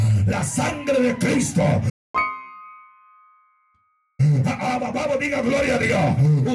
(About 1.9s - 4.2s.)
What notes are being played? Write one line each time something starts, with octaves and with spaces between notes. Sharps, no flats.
C6 D#6 C#7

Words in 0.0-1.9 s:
la sangre de Cristo.